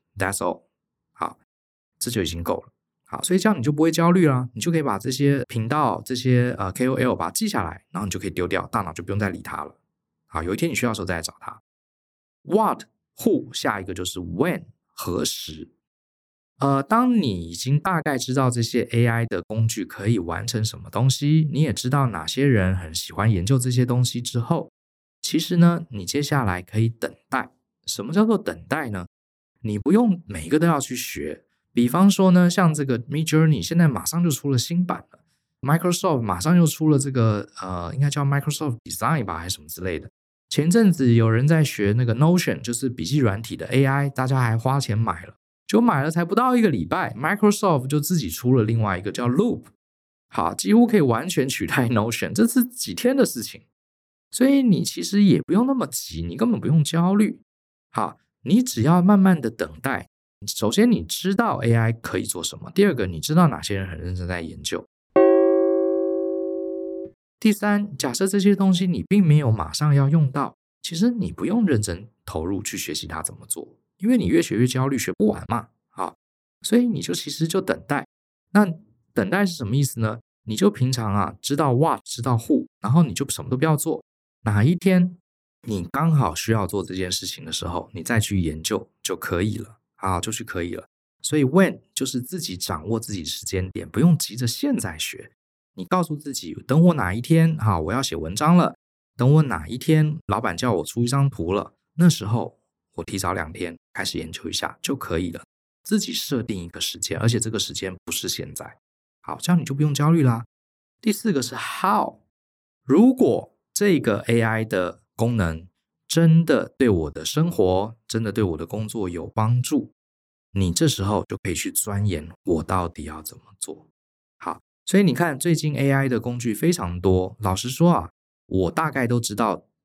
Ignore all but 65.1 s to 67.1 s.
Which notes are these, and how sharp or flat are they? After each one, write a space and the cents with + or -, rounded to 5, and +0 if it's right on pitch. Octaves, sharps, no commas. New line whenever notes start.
E4 +0 G4 -45 C#5 -30